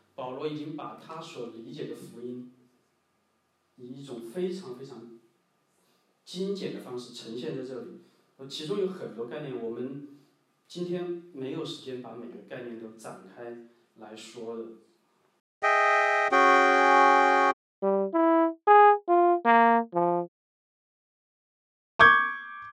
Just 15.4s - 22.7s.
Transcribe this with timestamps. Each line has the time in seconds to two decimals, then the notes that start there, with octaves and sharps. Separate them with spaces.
15.63 G#4 D#5 E5 G5
16.32 C#4 F#4 G#4 G5
17.83 G3
18.14 E4
18.67 G#4
19.08 F4
19.45 A#3
19.94 F3
21.99 C#6 D6 G6 G#6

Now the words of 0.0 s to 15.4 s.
保罗已经把他所理解的福音，以一种非常非常。精简的方式呈现在这里，其中有很多概念，我们今天没有时间把每个概念都展开来说的。